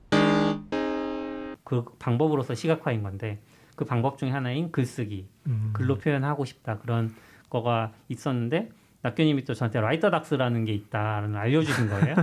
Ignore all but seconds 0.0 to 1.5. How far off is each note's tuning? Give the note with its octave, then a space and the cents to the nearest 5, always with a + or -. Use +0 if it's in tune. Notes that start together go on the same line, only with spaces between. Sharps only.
D#3 +25 G#3 -15 D4 +0
C4 +30 D#4 -5 G#4 -5